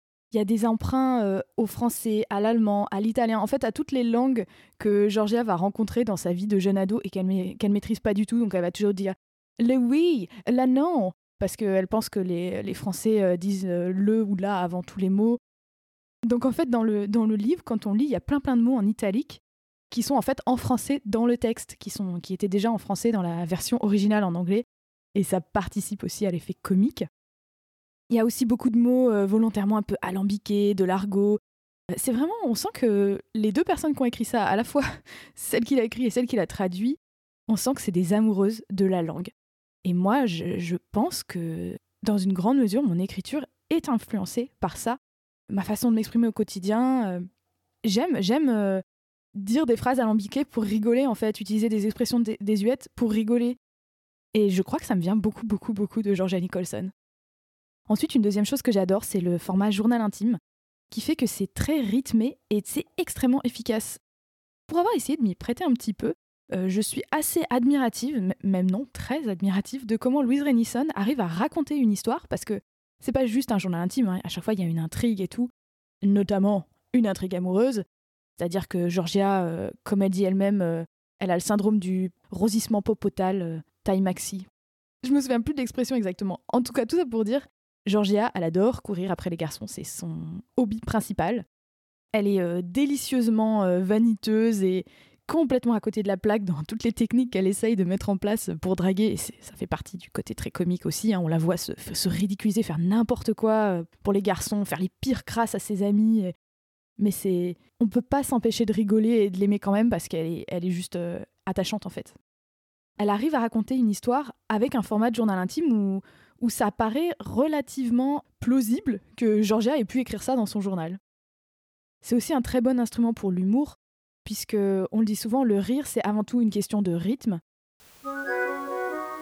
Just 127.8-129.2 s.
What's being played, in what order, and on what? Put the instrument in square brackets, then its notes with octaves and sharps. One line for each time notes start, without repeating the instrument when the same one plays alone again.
[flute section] C#4 D#6
F#6
F#4 B4 G#6
F#6
C#4 C#6
F#4 B4
D#4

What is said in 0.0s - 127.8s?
Il y a des emprunts euh, au français, à l'allemand, à l'italien, en fait à toutes les langues que Georgia va rencontrer dans sa vie de jeune ado et qu'elle ne maîtrise pas du tout, donc elle va toujours dire le oui, la non, parce qu'elle pense que les, Français euh, disent euh, le ou la avant tous les mots. Donc en fait, dans le, dans le livre, quand on lit, il y a plein plein de mots en italique qui sont en fait en français dans le texte, qui, sont, qui étaient déjà en français dans la version originale en anglais, et ça participe aussi à l'effet comique. Il y a aussi beaucoup de mots euh, volontairement un peu alambiqués, de l'argot. C'est vraiment, on sent que les deux personnes qui ont écrit ça, à la fois celle qui l'a écrit et celle qui l'a traduit, on sent que c'est des amoureuses de la langue. Et moi, je, pense que dans une grande mesure, mon écriture est influencée par ça. Ma façon de m'exprimer au quotidien, euh, j'aime, j'aime euh, dire des phrases alambiquées pour rigoler, en fait, utiliser des expressions désuètes pour rigoler. Et je crois que ça me vient beaucoup, beaucoup, beaucoup de Georgia Nicholson. Ensuite, une deuxième chose que j'adore, c'est le format journal intime, qui fait que c'est très rythmé et c'est extrêmement efficace. Pour avoir essayé de m'y prêter un petit peu, euh, je suis assez admirative, même non, très admirative, de comment Louise Renison arrive à raconter une histoire, parce que c'est pas juste un journal intime, hein. à chaque fois il y a une intrigue et tout, notamment une intrigue amoureuse, c'est-à-dire que Georgia, euh, comme elle dit elle-même, euh, elle a le syndrome du rosissement popotal taille maxi. Je me souviens plus de l'expression exactement. En tout cas, tout ça pour dire, Georgia, elle adore courir après les garçons, c'est son hobby principal. Elle est délicieusement vaniteuse et complètement à côté de la plaque dans toutes les techniques qu'elle essaye de mettre en place pour draguer. Et ça fait partie du côté très comique aussi. Hein. On la voit se, ridiculiser, faire n'importe quoi euh, pour les garçons, faire les pires crasses à ses amis. Mais c'est, on peut pas s'empêcher de rigoler et de l'aimer quand même parce qu'elle est, elle juste euh, attachante en fait. Elle arrive à raconter une histoire avec un format de journal intime où, où ça paraît relativement plausible que Georgia ait pu écrire ça dans son journal. C'est aussi un très bon instrument pour l'humour puisque on le dit souvent, le rire c'est avant tout une question de rythme.